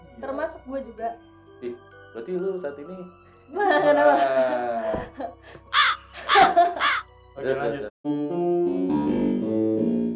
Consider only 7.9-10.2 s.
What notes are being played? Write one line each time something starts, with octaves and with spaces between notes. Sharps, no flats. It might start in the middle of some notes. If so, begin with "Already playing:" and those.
D3
F3
F#2
D2
G1
A2
A#1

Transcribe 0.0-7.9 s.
termasuk gue juga. Berarti lu saat ini Kenapa? Oke lanjut.